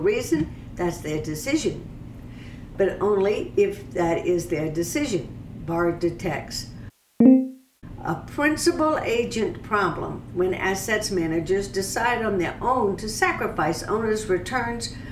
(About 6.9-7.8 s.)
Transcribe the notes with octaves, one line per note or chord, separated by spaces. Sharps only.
A#3
C4